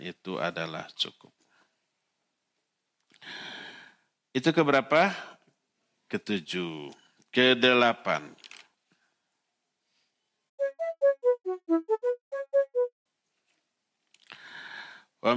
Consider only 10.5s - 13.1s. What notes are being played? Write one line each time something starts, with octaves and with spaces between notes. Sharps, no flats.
C#5
E5
C#5
B4
F#4
E4
A4
B4
C#5
C#5
B4